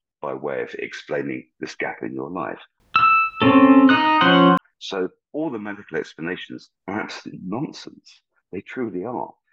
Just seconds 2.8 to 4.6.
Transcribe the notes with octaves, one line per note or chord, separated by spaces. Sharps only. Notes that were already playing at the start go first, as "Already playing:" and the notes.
E6
C4 C#4 A4
D#4 D#6 F#6
F3 C#4 C5 F#5